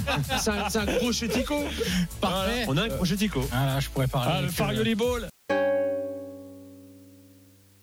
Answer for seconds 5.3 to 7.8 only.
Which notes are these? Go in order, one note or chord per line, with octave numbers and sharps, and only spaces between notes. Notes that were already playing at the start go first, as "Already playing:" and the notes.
G2 C#4 C#5 G5